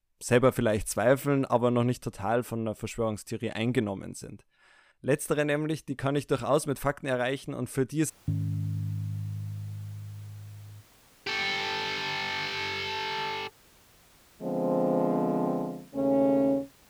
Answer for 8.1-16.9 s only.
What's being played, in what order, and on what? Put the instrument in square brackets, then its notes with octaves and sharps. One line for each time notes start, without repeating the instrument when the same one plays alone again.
[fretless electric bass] G#2 D#3 C#4
[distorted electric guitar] G4 A4
[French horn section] D3 F3 G#3 B3 C4
D#2 C#3 A3 C#4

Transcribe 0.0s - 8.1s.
selber vielleicht zweifeln, aber noch nicht total von der Verschwörungstheorie eingenommen sind. Letztere nämlich, die kann ich durchaus mit Fakten erreichen und für die ist